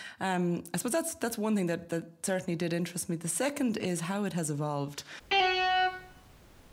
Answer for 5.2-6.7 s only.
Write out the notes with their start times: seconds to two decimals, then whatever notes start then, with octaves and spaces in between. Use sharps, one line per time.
5.32 G4
5.40 F#4